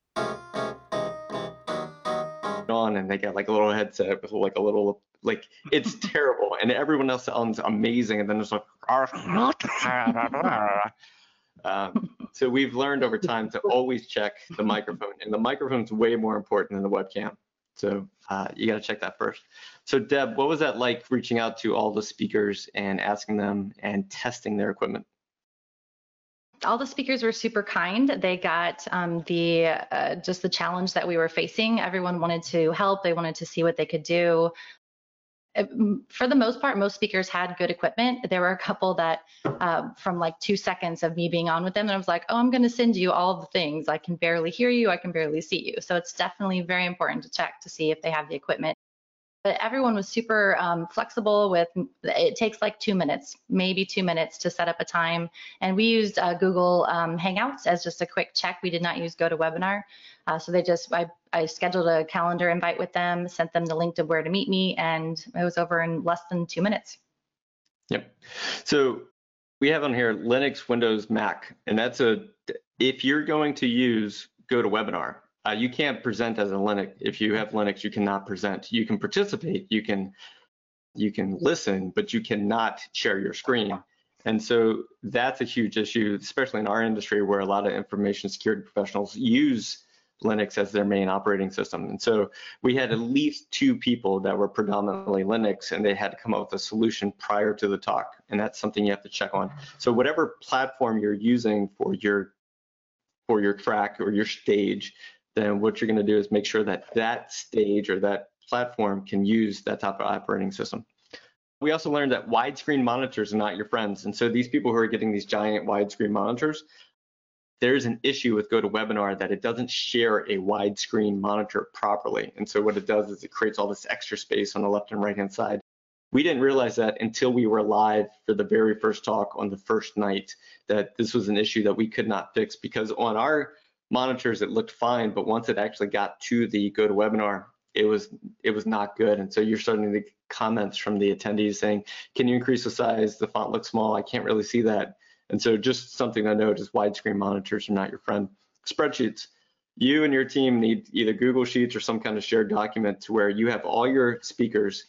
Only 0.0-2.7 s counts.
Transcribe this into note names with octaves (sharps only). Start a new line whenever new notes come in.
C#2 C3 F3 A3 C#4 F4
C#2 C3 F3 A3 C#4
C#2 C3 E3 D#4
C#2 C3 E3
D#2 D#3 F#3 B3 D4
D#2 D#3 F#3 B3 D#4
G2 D#3 G#3 C#4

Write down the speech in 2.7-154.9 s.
on and they got like a little headset with like a little Like it's terrible, and everyone else sounds amazing, and then it's like. Ah, ah, ah, um, so we've learned over time to always check the microphone, and the microphone's way more important than the webcam. So uh, you got to check that first. So Deb, what was that like reaching out to all the speakers and asking them and testing their equipment? all the speakers were super kind. They got um, the uh, just the challenge that we were facing. Everyone wanted to help. They wanted to see what they could do. For the most part, most speakers had good equipment. There were a couple that, uh, from like two seconds of me being on with them, and I was like, "Oh, I'm going to send you all the things. I can barely hear you. I can barely see you." So it's definitely very important to check to see if they have the equipment but everyone was super um, flexible with it takes like two minutes maybe two minutes to set up a time. And we used uh, google um, hangouts as just a quick check. We did not use gotowebinar. Uh, so they just I, I scheduled a calendar invite with them sent them the link to where to meet me and it was over in less than two minutes. Yep. So we have on here linux windows mac and that's a if you're going to use gotowebinar uh, you can't present as a Linux. If you have Linux, you cannot present. You can participate, you can you can listen, but you cannot share your screen. And so that's a huge issue, especially in our industry where a lot of information security professionals use Linux as their main operating system. And so we had at least two people that were predominantly Linux and they had to come up with a solution prior to the talk. And that's something you have to check on. So whatever platform you're using for your for your track or your stage, then what you're going to do is make sure that that stage or that platform can use that type of operating system. We also learned that widescreen monitors are not your friends. And so these people who are getting these giant widescreen monitors, there's an issue with GoToWebinar that it doesn't share a widescreen monitor properly. And so what it does is it creates all this extra space on the left and right hand side. We didn't realize that until we were live for the very first talk on the first night that this was an issue that we could not fix because on our monitors it looked fine, but once it actually got to the GoToWebinar, it was it was not good. And so you're starting to get comments from the attendees saying, "Can you increase the size? The font looks small. I can't really see that." And so just something to note is widescreen monitors are not your friend. Spreadsheets. You and your team need either Google Sheets or some kind of shared document to where you have all your speakers